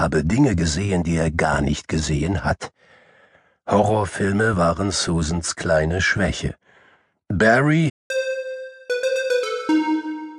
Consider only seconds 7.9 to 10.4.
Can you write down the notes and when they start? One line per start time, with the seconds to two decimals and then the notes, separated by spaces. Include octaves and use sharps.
8.10 C5
8.90 B4
9.03 C5
9.16 C5
9.30 B4
9.43 A4
9.69 D#4